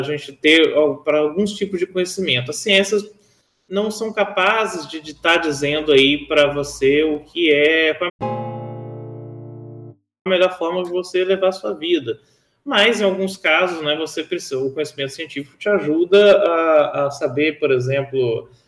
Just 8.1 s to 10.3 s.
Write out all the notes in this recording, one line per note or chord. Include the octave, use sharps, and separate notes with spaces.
A#2 D3 A3 G4 C5 G#5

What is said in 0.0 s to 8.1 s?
gente ter para alguns tipos de conhecimento. As ciências não são capazes de estar tá dizendo aí para você o que é, qual é